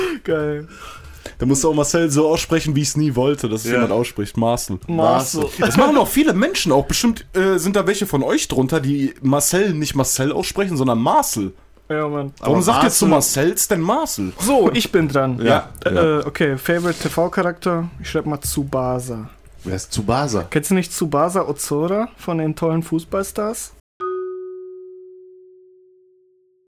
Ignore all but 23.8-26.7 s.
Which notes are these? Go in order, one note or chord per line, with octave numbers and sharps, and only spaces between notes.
F#4 D#6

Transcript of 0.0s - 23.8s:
Geil. Da musst du auch Marcel so aussprechen, wie ich es nie wollte, dass es jemand ausspricht. Marcel. Marcel. Das machen auch viele Menschen auch. Bestimmt äh, sind da welche von euch drunter, die Marcel nicht Marcel aussprechen, sondern Marcel. Ja, Mann. Warum Aber sagt ihr zu Marcel- Marcels denn Marcel? So, ich bin dran. Ja. Äh, okay, Favorite TV-Charakter. Ich schreib mal Tsubasa. Wer ist Tsubasa? Kennst du nicht Tsubasa Ozora von den tollen Fußballstars?